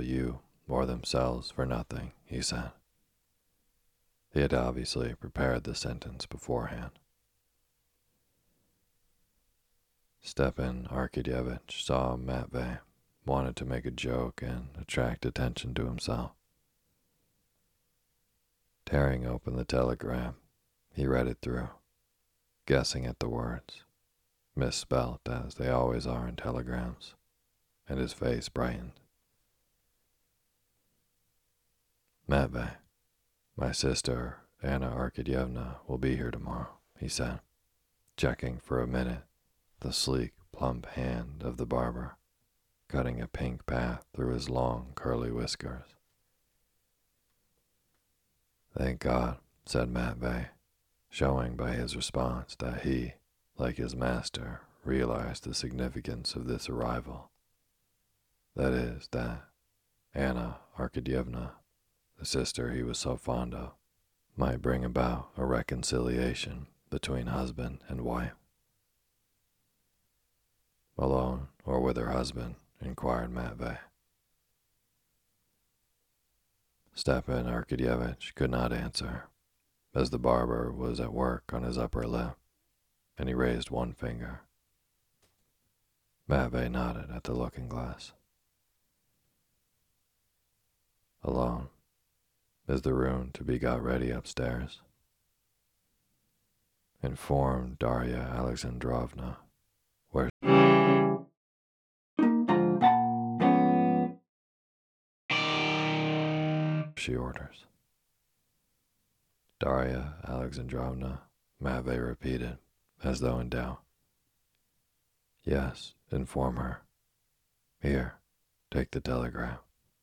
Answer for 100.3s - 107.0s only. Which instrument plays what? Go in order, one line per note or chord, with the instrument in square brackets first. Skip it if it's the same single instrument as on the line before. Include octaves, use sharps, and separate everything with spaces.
[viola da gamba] C#3 E3 G3
[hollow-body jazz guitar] A#3 D#4
G#2 D3 F3 F4 A#5
A#2 F#5 A5 B5
G#2 F3 A3 B3 C#4
[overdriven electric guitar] D#3 D5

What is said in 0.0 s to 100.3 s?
you or themselves for nothing, he said. He had obviously prepared the sentence beforehand. Stepan Arkadyevitch saw Matvey wanted to make a joke and attract attention to himself. Tearing open the telegram, he read it through, guessing at the words, misspelt as they always are in telegrams, and his face brightened. Matvey, my sister Anna Arkadyevna will be here tomorrow, he said, checking for a minute the sleek, plump hand of the barber, cutting a pink path through his long, curly whiskers. Thank God, said Matvey, showing by his response that he, like his master, realized the significance of this arrival. That is, that Anna Arkadyevna, the sister he was so fond of, might bring about a reconciliation between husband and wife. Alone or with her husband? inquired Matvey. Stepan Arkadyevitch could not answer, as the barber was at work on his upper lip, and he raised one finger. Matvey nodded at the looking glass. Alone. Is the room to be got ready upstairs? Inform Darya Alexandrovna where